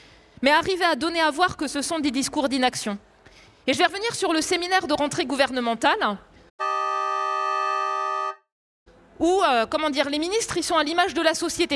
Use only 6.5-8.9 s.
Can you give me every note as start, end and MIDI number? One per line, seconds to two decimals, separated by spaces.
6.60 8.30 67
6.60 8.30 75
6.60 8.30 81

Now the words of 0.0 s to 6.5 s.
mais arriver à donner à voir que ce sont des discours d'inaction. Et je vais revenir sur le séminaire de rentrée gouvernementale,